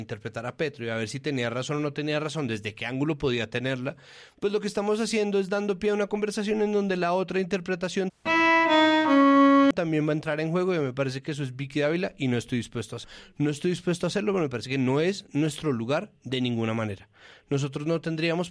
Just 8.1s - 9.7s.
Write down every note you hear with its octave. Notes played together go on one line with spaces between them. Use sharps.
E4
D#4
C#4